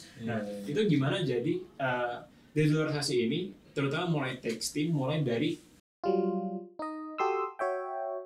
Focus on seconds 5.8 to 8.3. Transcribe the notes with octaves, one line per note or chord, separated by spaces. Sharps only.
F#3 G3 F4
D#4 D#5
F#4 G4 A4 C6 D#6 E6
F#4 C#5 E5 G5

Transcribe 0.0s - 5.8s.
Nah, itu gimana jadi uh, dedolarisasi ini terutama mulai tekstil mulai dari